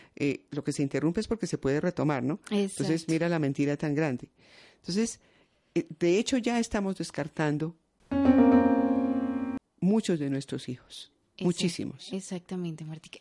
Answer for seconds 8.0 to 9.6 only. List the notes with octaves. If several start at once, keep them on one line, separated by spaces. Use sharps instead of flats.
C#4
C4
A#3
C4